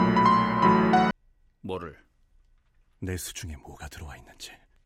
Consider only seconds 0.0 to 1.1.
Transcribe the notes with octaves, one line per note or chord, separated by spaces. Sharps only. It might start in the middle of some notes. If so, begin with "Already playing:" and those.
Already playing: B1 A#2 F#3 A3 B5
B5
C6
A1 A2 F#3 A3 B5
F#5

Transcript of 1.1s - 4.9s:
뭐를? 내 수중에 뭐가 들어와 있는지.